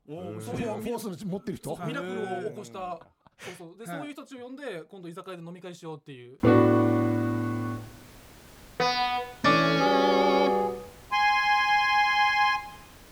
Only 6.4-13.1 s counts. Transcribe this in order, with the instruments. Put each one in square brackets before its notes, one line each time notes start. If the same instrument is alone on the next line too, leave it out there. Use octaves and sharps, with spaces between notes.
[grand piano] A2 B3 D4 F#4
[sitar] B3
[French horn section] E3 A3 [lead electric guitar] C#4 [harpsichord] D4
[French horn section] G3 F#4 B4 [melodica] G#4
[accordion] G#5 C6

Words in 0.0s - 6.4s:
フォースの持ってる人？ミラクルを起こした。そうそう。で、そういう人たちを呼んで今度居酒屋で飲み会しようっていう。